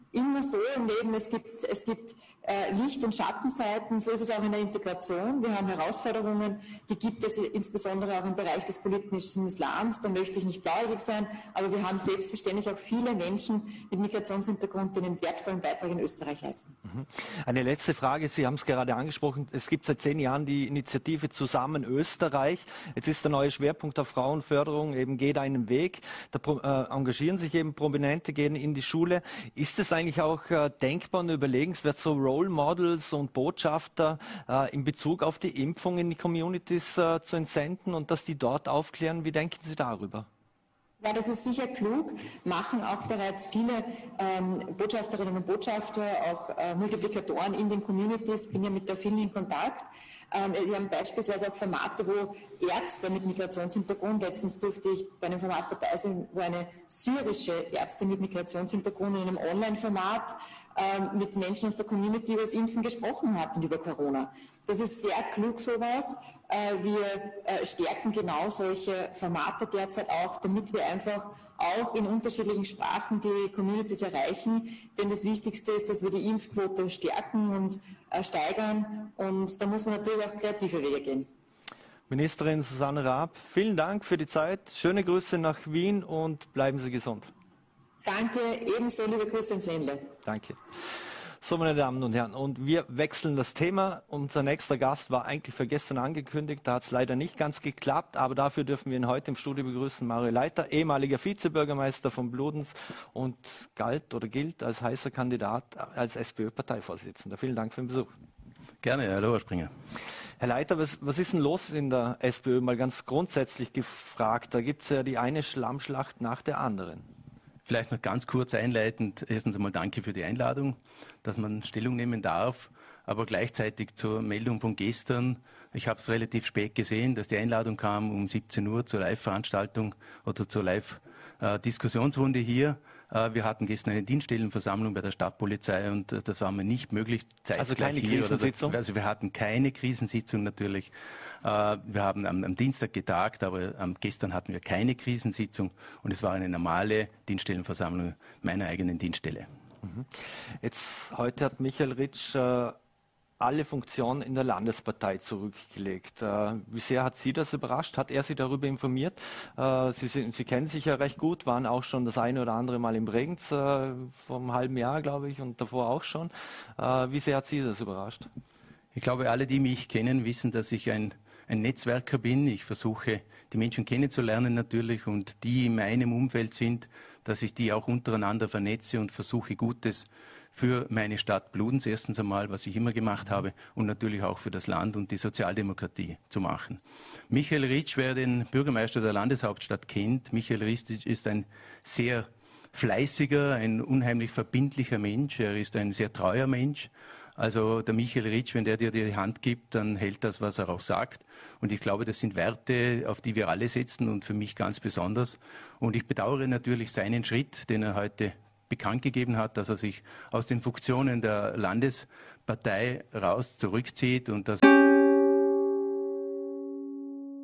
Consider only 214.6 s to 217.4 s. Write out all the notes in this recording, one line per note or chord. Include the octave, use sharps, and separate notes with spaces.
C#4 G4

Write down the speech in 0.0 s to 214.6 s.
immer so im Leben, es gibt, es gibt äh, Licht- und Schattenseiten, so ist es auch in der Integration. Wir haben Herausforderungen, die gibt es insbesondere auch im Bereich des politischen Islams, da möchte ich nicht blauäugig sein, aber wir haben selbstverständlich auch viele Menschen mit Migrationshintergrund, die einen wertvollen Beitrag in Österreich leisten. Mhm. Eine letzte Frage, Sie haben es gerade angesprochen, es gibt seit zehn Jahren die Initiative Zusammen Österreich. Jetzt ist der neue Schwerpunkt auf Frauenförderung, eben geht einen Weg. Da äh, engagieren sich eben Prominente, gehen in die Schule. Ist es eigentlich auch äh, denkbar und überlegenswert, so Role Models und Botschafter äh, in Bezug auf die Impfung in die Communities äh, zu entsenden und dass die dort aufklären? Wie denken Sie darüber? Ja, das ist sicher klug, machen auch bereits viele ähm, Botschafterinnen und Botschafter, auch äh, Multiplikatoren in den Communities, bin ja mit der vielen in Kontakt. Ähm, wir haben beispielsweise auch Formate, wo Ärzte mit Migrationshintergrund, letztens durfte ich bei einem Format dabei sein, wo eine syrische Ärztin mit Migrationshintergrund in einem Online-Format ähm, mit Menschen aus der Community über das Impfen gesprochen hat und über Corona. Das ist sehr klug sowas. Äh, wir äh, stärken genau solche Formate derzeit auch, damit wir einfach auch in unterschiedlichen Sprachen die Communities erreichen. Denn das Wichtigste ist, dass wir die Impfquote stärken und äh, steigern. Und da muss man natürlich auch kreative Wege gehen. Ministerin Susanne Raab, vielen Dank für die Zeit. Schöne Grüße nach Wien und bleiben Sie gesund. Danke, ebenso liebe Grüße ins Ländle. Danke. So, meine Damen und Herren, und wir wechseln das Thema. Unser nächster Gast war eigentlich für gestern angekündigt, da hat es leider nicht ganz geklappt, aber dafür dürfen wir ihn heute im Studio begrüßen. Mario Leiter, ehemaliger Vizebürgermeister von Bludens und galt oder gilt als heißer Kandidat als SPÖ-Parteivorsitzender. Vielen Dank für den Besuch. Gerne, hallo Herr Springer. Herr Leiter, was, was ist denn los in der SPÖ? Mal ganz grundsätzlich gefragt. Da gibt es ja die eine Schlammschlacht nach der anderen. Vielleicht noch ganz kurz einleitend. Erstens einmal danke für die Einladung, dass man Stellung nehmen darf. Aber gleichzeitig zur Meldung von gestern. Ich habe es relativ spät gesehen, dass die Einladung kam um 17 Uhr zur Live-Veranstaltung oder zur Live-Diskussionsrunde hier. Äh, wir hatten gestern eine Dienststellenversammlung bei der Stadtpolizei und äh, das war mir nicht möglich. Also keine Krisensitzung? Also wir hatten keine Krisensitzung natürlich. Äh, wir haben am, am Dienstag getagt, aber am, gestern hatten wir keine Krisensitzung und es war eine normale Dienststellenversammlung meiner eigenen Dienststelle. Mhm. Jetzt heute hat Michael Ritsch äh, alle Funktionen in der Landespartei zurückgelegt. Äh, wie sehr hat Sie das überrascht? Hat er Sie darüber informiert? Äh, Sie, sind, Sie kennen sich ja recht gut, waren auch schon das eine oder andere Mal im Bregenz äh, vom halben Jahr, glaube ich, und davor auch schon. Wie sehr hat Sie das überrascht? Ich glaube, alle, die mich kennen, wissen, dass ich ein ein Netzwerker bin. Ich versuche, die Menschen kennenzulernen natürlich und die in meinem Umfeld sind, dass ich die auch untereinander vernetze und versuche, Gutes für meine Stadt Bludens erstens einmal, was ich immer gemacht habe, und natürlich auch für das Land und die Sozialdemokratie zu machen. Michael Ritsch, wer den Bürgermeister der Landeshauptstadt kennt, Michael Ritsch ist ein sehr fleißiger, ein unheimlich verbindlicher Mensch. Er ist ein sehr treuer Mensch also der Michael Ritsch, wenn der dir die Hand gibt, dann hält das, was er auch sagt. Und ich glaube, das sind Werte, auf die wir alle setzen und für mich ganz besonders. Und ich bedauere natürlich seinen Schritt, den er heute bekannt gegeben hat, dass er sich aus den Funktionen der Landespartei raus zurückzieht und dass